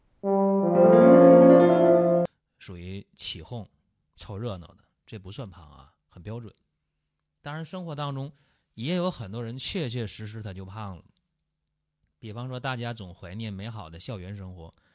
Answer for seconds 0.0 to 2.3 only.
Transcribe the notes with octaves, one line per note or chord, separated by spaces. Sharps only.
G3
F3
G3
A3
A#3
C#4
D4
C#4
A#3
C#4
D4
F4
E4
F3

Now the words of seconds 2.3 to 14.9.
属于起哄、凑热闹的，这不算胖啊，很标准。当然，生活当中也有很多人确确实实他就胖了。比方说，大家总怀念美好的校园生活，